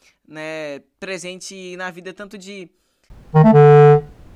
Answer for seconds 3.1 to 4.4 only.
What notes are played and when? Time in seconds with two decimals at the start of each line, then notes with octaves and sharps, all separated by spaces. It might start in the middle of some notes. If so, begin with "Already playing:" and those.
3.35 D#3
3.44 A3
3.53 D3